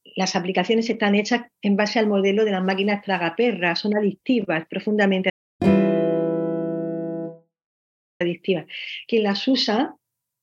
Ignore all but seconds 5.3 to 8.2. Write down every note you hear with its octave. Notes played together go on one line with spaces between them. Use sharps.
E3 G3 C#4 F4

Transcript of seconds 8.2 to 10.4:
adictivas. Quien las usa